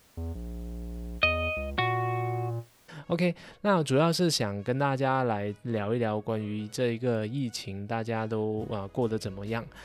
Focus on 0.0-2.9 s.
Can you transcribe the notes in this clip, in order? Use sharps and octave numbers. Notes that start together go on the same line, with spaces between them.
E2
A#1
E2 D#5
C#2
A#2 F#4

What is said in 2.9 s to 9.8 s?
OK，那主要是想跟大家来聊一聊关于这一个疫情，大家都啊过得怎么样？